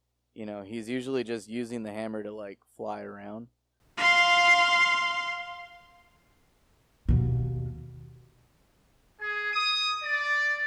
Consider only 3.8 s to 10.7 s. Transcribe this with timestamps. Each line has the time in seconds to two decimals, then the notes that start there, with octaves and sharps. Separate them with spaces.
3.98 F5 C6
7.09 D#2 B2
9.20 G#4
9.52 D#6
10.02 D5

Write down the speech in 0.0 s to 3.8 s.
You know he's usually just using the hammer to like fly around